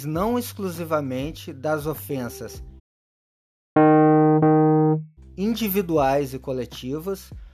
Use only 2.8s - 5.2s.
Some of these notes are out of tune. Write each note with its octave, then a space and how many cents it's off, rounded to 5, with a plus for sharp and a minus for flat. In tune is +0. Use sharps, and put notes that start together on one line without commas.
D#3 -15
D#3 -5